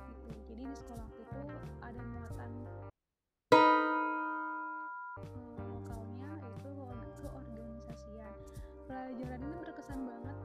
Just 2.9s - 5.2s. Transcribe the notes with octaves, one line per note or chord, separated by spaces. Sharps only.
D#4 B4 B5 F6